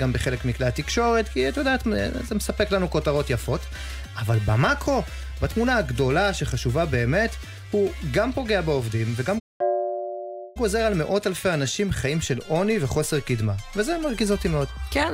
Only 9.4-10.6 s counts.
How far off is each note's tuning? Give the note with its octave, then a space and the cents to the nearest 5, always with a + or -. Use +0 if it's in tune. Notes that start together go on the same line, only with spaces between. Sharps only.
F#4 +0 D5 +0 F5 +0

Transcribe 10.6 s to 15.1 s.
גוזר על מאות אלפי אנשים חיים של עוני וחוסר קדמה. וזה מרגיז אותי מאוד. כן,